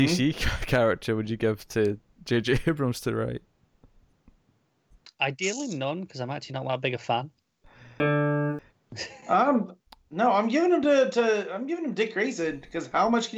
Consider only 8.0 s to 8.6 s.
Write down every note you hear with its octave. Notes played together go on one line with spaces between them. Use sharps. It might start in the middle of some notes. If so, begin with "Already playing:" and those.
Already playing: D3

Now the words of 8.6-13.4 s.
Um, no, I'm giving him to, to I'm giving him Dick Grayson because how much can